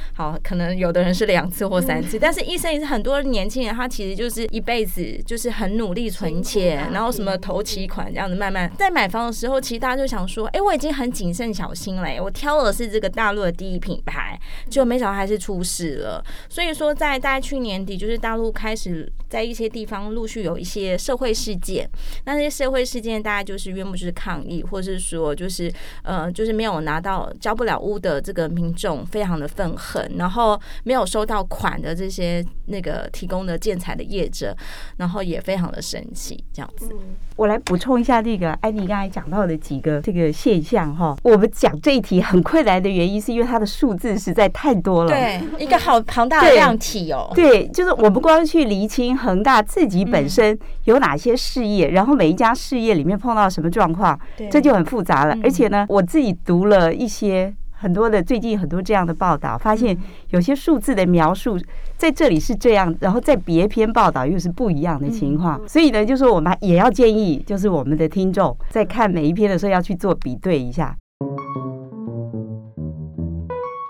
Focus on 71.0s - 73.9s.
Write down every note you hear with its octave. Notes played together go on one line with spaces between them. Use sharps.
C#3
C#6
C3
A3
A#2
A2
D#2
E2
B4
C#6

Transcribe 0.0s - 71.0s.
好，可能有的人是两次或三次，但是一生一次，很多年轻人他其实就是一辈子就是很努力存钱，然后什么投期款这样子，慢慢在买房的时候，其实大家就想说，哎，我已经很谨慎小心了，我挑的是这个大陆的第一品牌，结果没想到还是出事了。所以说，在大概去年底，就是大大陆开始在一些地方陆续有一些社会事件，那这些社会事件大家就是约莫就是抗议，或是说就是呃就是没有拿到交不了屋的这个民众非常的愤恨，然后没有收到款的这些那个提供的建材的业者，然后也非常的生气，这样子。我来补充一下这个安妮刚才讲到的几个这个现象哈，我们讲这一题很困难的原因是因为它的数字实在太多了，对， 一个好庞大的量体哦，对，就是我们光去厘清恒大自己本身有哪些事业，然后每一家事业里面碰到什么状况，这就很复杂了。而且呢，我自己读了一些。很多的最近很多这样的报道，发现有些数字的描述在这里是这样，然后在别篇报道又是不一样的情况。所以呢，就是我们也要建议，就是我们的听众在看每一篇的时候要去做比对一下。